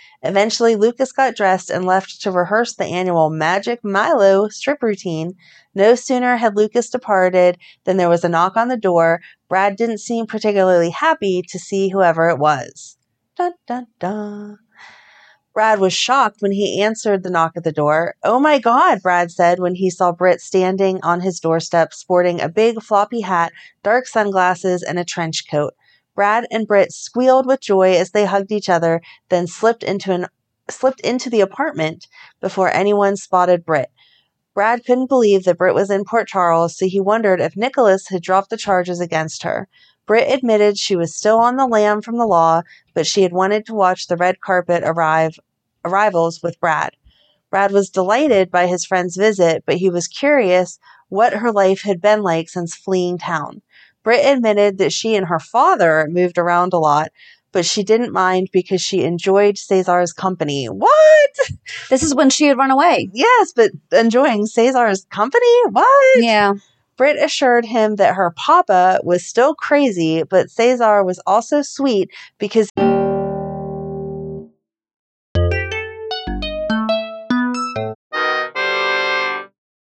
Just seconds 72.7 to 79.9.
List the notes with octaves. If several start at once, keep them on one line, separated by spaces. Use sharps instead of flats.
D#2 G3 G4
F2
G4
A4
F#5
G1
D#5
A3
E5
B3
E6
A2
B2 D#3 D#5
B2 D3 G3 C5